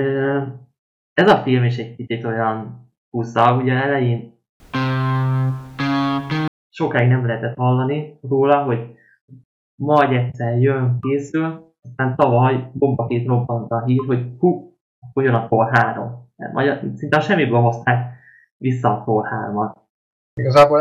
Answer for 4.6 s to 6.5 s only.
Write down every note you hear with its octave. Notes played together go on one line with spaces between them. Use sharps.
C3
C#3
D#3